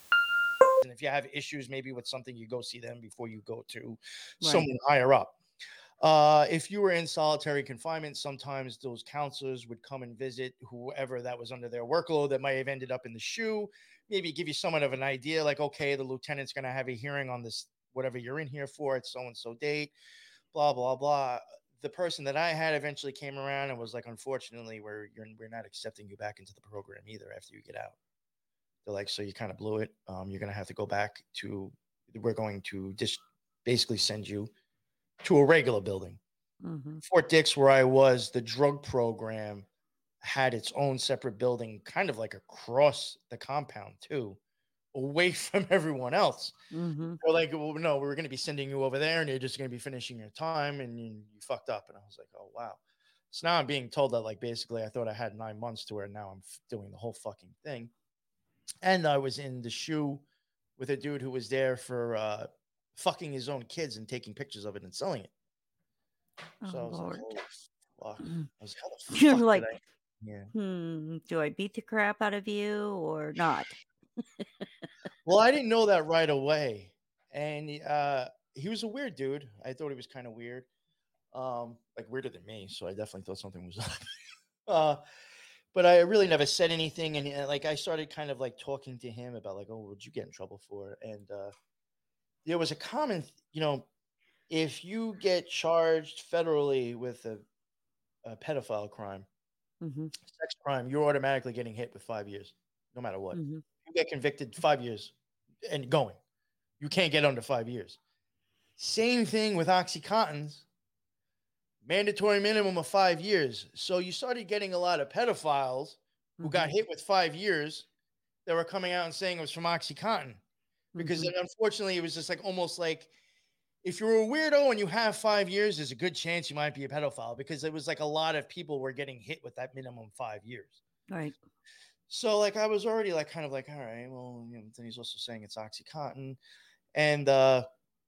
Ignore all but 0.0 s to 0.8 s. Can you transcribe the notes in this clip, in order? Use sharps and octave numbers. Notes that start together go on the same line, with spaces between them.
F6
C5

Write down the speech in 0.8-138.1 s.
And if you have issues, maybe with something, you go see them before you go to Right. someone higher up. Uh, if you were in solitary confinement, sometimes those counselors would come and visit whoever that was under their workload that might have ended up in the shoe. Maybe give you somewhat of an idea, like, okay, the lieutenant's going to have a hearing on this, whatever you're in here for, at so and so date, blah blah blah. The person that I had eventually came around and was like, unfortunately, we're you're, we're not accepting you back into the program either after you get out. They're like, so you kind of blew it. Um, you're going to have to go back to. We're going to just basically send you to a regular building. hmm Fort Dix, where I was, the drug program had its own separate building, kind of like across the compound too, away from everyone else. hmm They're like, well, no, we're going to be sending you over there, and you're just going to be finishing your time, and you, you fucked up. And I was like, oh wow. So now I'm being told that like basically I thought I had nine months to where now I'm f- doing the whole fucking thing. And I was in the shoe with a dude who was there for uh, fucking his own kids and taking pictures of it and selling it. Oh, So I was Lord. like, "Holy fuck." I was how the You're like, I- yeah. hmm, do I beat the crap out of you or not? Well, I didn't know that right away, and uh, he was a weird dude. I thought he was kind of weird, um, like weirder than me. So I definitely thought something was up. uh, but I really never said anything, and like I started kind of like talking to him about like, oh, what'd you get in trouble for? And uh, there was a common, you know, if you get charged federally with a, a pedophile crime, hmm sex crime, you're automatically getting hit with five years, no matter what. hmm You get convicted five years and going. You can't get under five years. Same thing with Oxycontins, mandatory minimum of five years. So you started getting a lot of pedophiles who got hit with five years that were coming out and saying it was from Oxycontin because Mhm. unfortunately it was just like almost like if you're a weirdo and you have five years, there's a good chance you might be a pedophile because it was like a lot of people were getting hit with that minimum five years. right. So like I was already like kind of like, all right, well, you know, then he's also saying it's Oxycontin. And uh